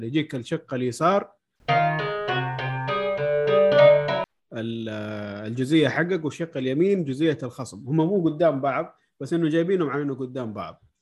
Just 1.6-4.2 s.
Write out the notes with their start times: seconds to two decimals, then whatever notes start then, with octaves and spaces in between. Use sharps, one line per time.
1.68 D#3 F4
1.99 G#3
2.28 C3 F#4
2.59 C3 G4
2.88 G3 G#4
3.17 D3
3.47 G3 G#4
3.72 D4
3.78 D3 D#4
4.08 F#3 E4